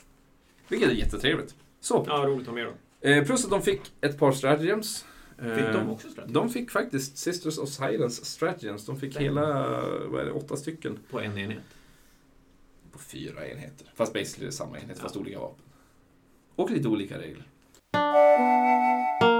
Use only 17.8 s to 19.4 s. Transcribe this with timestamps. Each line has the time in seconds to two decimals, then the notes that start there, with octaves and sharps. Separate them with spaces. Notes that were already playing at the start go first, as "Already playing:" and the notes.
17.94 D4
18.12 D5 E5 F#5 A5
18.37 B3
19.21 A#3